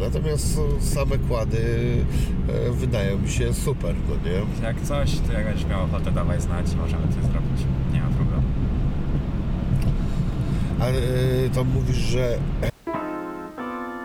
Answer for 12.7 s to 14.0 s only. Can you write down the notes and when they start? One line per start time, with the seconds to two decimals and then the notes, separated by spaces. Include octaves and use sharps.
12.87 E4
12.94 F3 G#3 C4 D#4 F4 A4
13.58 B3 C4 F4 A4 D5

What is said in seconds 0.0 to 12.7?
Natomiast e, same kłady e, wydają mi się super, no nie? Jak coś, to jak będziesz miał ochotę, dawaj znać, możemy coś zrobić. Nie ma problemu. A e, to mówisz, że